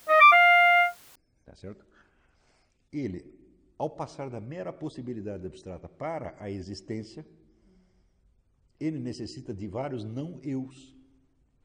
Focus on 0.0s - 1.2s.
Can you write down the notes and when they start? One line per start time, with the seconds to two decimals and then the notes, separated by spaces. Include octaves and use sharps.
0.09 D#5
0.21 D6
0.32 F5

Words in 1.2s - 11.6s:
tá certo? Ele, ao passar da mera possibilidade abstrata para a existência, ele necessita de vários não eus,